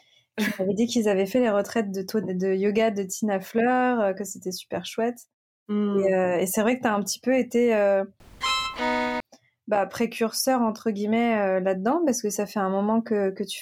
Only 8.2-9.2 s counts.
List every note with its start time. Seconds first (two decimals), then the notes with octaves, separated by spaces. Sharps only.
8.41 C6 E6
8.76 B3 D#4